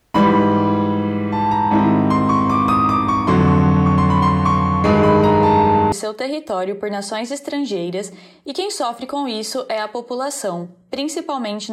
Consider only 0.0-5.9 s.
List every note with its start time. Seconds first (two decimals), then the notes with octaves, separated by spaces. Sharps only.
0.14 G#2 E3 G3 B5
1.32 A5
1.51 A#5
1.71 G#2 D#3 G3 C4 E4
2.10 C6
2.29 C#6
2.50 D6
2.68 D#6
2.89 D6
3.08 C#6
3.27 F2 D3 F#3 C6
3.47 C#6
3.86 C#6
3.98 C6
4.10 B5
4.22 C6
4.45 C#6
4.84 G2 D#3 G#3
5.03 B5
5.24 A#5
5.43 A5